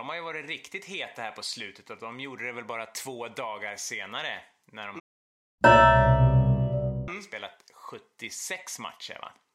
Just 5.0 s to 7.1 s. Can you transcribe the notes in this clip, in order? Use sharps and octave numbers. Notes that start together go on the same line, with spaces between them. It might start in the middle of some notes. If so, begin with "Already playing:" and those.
C2 B2 C#5 D5 E5 A#5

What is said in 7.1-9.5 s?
hade spelat 76 matcher va?